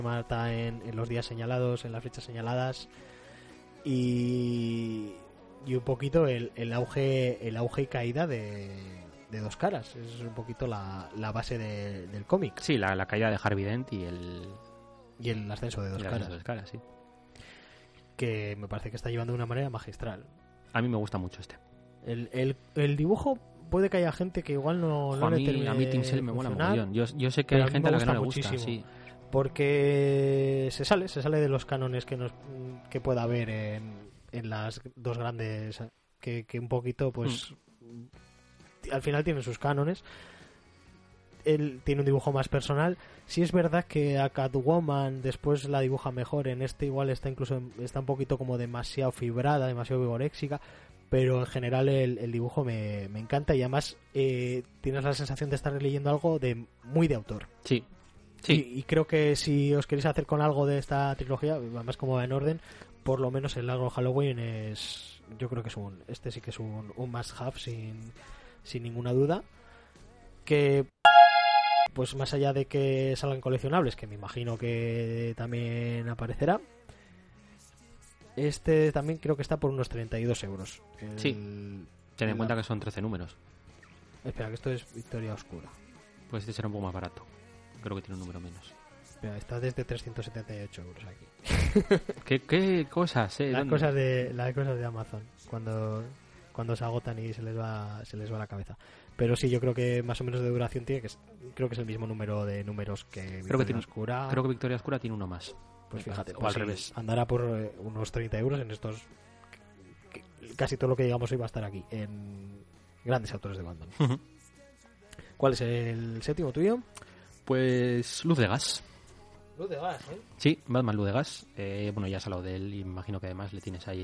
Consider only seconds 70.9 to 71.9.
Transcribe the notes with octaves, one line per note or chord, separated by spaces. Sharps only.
F5 G#5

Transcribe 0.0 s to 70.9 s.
mata en, en los días señalados, en las fechas señaladas y, y un poquito el, el auge el auge y caída de, de dos caras. Es un poquito la, la base de- del cómic Sí, la, la caída de Harvey Dent y el... y el ascenso de dos caras, dos caras, sí. que me parece que está llevando de una manera magistral. A mí me gusta mucho este. El, el, el dibujo puede que haya gente que igual no, no a, le mí, a mí me mola mogollón. Yo, yo sé que hay gente a la que no le gusta sí. porque se sale se sale de los cánones que nos que pueda haber en, en las dos grandes que, que un poquito pues Hmm. al final tienen sus cánones él tiene un dibujo más personal sí es verdad que a Catwoman después la dibuja mejor en este igual está incluso está un poquito como demasiado fibrada demasiado vigoréxica pero en general el, el dibujo me, me encanta y además eh, tienes la sensación de estar leyendo algo de muy de autor Sí. Sí. y, y creo que si os queréis hacer con algo de esta trilogía, además como va en orden, por lo menos el largo Halloween es, yo creo que es un, este sí que es un, un must have sin, sin ninguna duda. Que